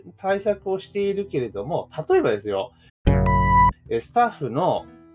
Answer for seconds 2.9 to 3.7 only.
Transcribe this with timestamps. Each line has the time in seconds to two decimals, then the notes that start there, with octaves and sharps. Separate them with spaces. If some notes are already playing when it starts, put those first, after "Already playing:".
3.07 A1 F#2 C#3
3.26 B5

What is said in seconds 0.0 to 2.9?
対策をしているけれども、例えばですよ、